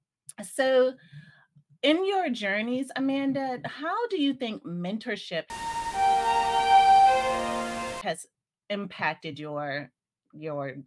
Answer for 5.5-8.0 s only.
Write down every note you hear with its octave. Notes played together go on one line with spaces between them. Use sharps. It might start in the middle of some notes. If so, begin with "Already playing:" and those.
Already playing: A#5
A#3 G4 G5
A#5
G5
A#3 F4 C5
D#5
C5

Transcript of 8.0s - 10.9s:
has impacted your your